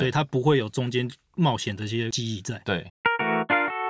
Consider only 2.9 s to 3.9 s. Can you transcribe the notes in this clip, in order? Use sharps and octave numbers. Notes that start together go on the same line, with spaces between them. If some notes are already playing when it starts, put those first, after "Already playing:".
A#4
E3 A3 F#4 A#4
D4 F4 A#4 F5
F#4 A4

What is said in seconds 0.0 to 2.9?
所以他不会有中间冒险的这些记忆在，对。